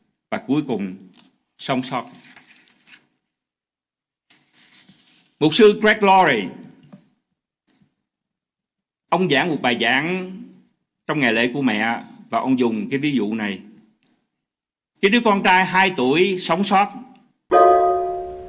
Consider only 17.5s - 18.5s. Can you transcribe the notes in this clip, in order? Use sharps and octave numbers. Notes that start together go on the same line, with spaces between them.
F4 F#4 A4 C#5 D#5 F5